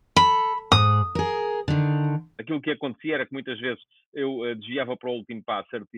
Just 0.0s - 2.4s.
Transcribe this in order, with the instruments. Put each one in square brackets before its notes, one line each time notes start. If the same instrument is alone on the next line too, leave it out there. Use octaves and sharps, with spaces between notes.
[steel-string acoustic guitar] A4 [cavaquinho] B5
[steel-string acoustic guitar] G#2 [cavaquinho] D#6
[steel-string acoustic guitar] G#4 A#4
D3 D#3